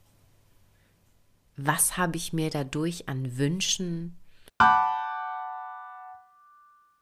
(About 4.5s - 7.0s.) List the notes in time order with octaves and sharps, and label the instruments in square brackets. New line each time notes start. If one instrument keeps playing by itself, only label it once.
[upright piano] F#5 A5 B5 D6 F#6 G6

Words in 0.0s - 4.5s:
was habe ich mir dadurch an Wünschen